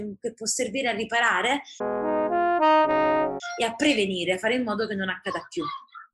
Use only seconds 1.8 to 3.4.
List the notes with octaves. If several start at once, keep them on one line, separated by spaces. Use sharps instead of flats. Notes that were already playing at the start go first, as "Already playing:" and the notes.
Already playing: B2 G#3
D#4
F4
D#4
C#3 F#3 D#4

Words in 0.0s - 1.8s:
che può servire a riparare